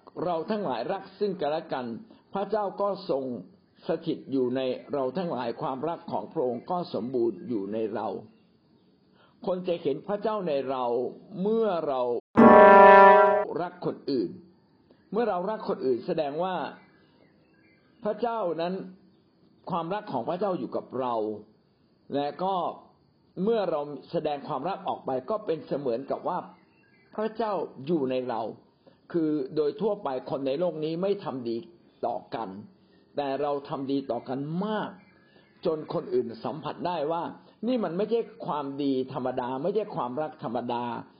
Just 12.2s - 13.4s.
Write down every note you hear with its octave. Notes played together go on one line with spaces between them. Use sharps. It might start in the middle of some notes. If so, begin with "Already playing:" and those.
G3 A3 G#4 D#5 F#5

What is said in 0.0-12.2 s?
เราทั้งหลายรักซึ่งกันและกันพระเจ้าก็ทรงสถิตอยู่ในเราทั้งหลายความรักของพระองค์ก็สมบูรณ์อยู่ในเราคนจะเห็นพระเจ้าในเราเมื่อเรา